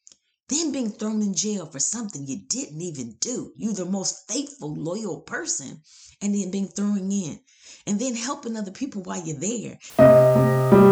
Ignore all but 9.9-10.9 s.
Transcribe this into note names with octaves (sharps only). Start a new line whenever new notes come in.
C3 D#5
C3
G3